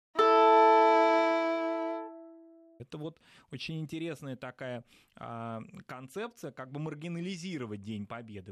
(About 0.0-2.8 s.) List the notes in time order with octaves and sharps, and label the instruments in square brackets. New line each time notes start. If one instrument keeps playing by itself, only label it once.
[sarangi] E4 [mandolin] A4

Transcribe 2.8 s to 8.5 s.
Это вот очень интересная такая э, концепция, как бы маргинализировать День Победы.